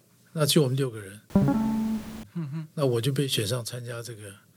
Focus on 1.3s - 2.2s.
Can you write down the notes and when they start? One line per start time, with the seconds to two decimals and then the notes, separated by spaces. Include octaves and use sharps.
1.35 G3
1.42 C#3
1.48 C#4
1.54 A3